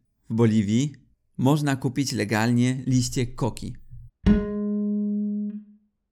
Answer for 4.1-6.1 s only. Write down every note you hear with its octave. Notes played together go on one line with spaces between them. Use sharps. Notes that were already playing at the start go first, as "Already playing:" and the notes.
G#3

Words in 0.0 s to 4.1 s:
w Boliwii można kupić legalnie liście koki.